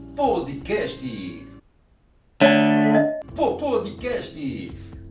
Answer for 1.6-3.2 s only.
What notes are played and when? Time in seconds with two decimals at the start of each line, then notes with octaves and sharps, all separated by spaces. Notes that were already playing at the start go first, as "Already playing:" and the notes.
2.41 D3 A3 C#5 D5 A5
2.95 D#5 E5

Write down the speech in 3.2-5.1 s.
Podcast.